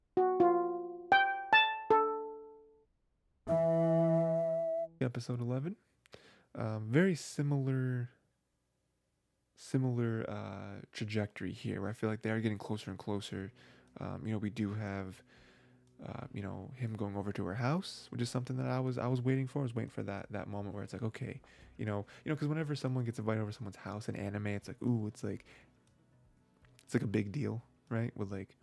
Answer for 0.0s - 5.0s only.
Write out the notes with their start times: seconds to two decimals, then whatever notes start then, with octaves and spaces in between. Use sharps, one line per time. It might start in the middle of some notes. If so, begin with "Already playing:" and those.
0.17 F#4
0.40 F4
1.12 G5
1.53 A5
1.90 A4
3.48 E3 E5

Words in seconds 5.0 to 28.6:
episode 11. Um, very similar, similar uh, trajectory here, where I feel like they are getting closer and closer. Um, you know, we do have uh, you know him going over to her house, which is something that I was I was waiting for. I was waiting for that that moment where it's like, okay, you know, you know, because whenever someone gets invited over someone's house in anime, it's like, ooh, it's like it's like a big deal, right? With like